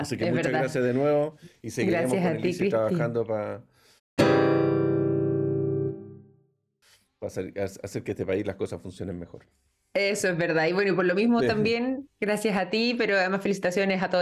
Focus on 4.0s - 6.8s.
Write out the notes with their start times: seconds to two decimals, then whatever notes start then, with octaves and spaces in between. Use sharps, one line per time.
4.19 G#2 C#3 E3 G3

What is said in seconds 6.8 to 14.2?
hacer, hacer que este país las cosas funcionen mejor. Eso es verdad. Y bueno, y por lo mismo también, gracias a ti, pero además felicitaciones a todo